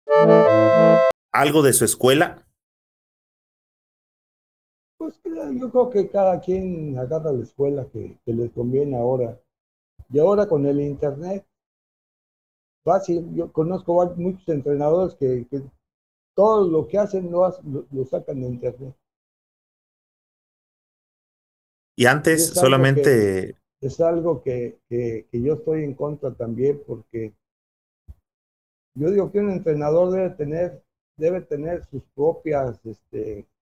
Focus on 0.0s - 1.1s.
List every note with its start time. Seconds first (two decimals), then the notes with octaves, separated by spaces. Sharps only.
0.10 A4 D5
0.18 E3 A3
0.27 A4 D5
0.45 A2 C5 E5
0.72 E3 A3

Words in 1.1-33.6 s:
algo de su escuela? Pues yo creo que cada quien agarra la escuela que, que les conviene ahora. Y ahora con el internet, fácil, yo conozco muchos entrenadores que, todo lo que hacen lo, lo, sacan de internet. Y antes solamente... es algo que, que, yo estoy en contra también porque yo digo que un entrenador debe tener, debe tener sus propias este,